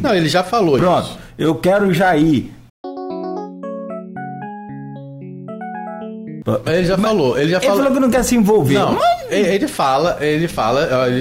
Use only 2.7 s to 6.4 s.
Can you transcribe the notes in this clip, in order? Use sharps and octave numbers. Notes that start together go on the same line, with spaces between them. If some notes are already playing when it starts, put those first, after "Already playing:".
C#4 F#4
F#4
F#3 E4
F#4
C#4 G#4
A3 C#5
F#3 E5
C#3 F#5
G#3 G#5
C#3
C#4
F#3
A3 E5
F#5
F#3 G#5
E5
A3
D#3